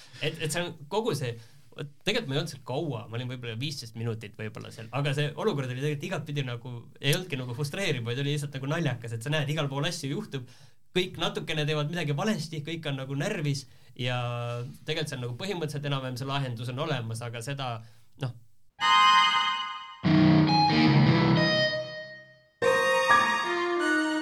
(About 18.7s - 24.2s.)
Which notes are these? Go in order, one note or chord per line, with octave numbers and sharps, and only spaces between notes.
G#5 A#5 C6 D#6 F#6 G6
F#2 D#3
G#5
D#3 A#3
C#2
C2 E3
D#5
C5 A#5 C#6 D#6
D6 G#6
F4
D#4 A#5 F#6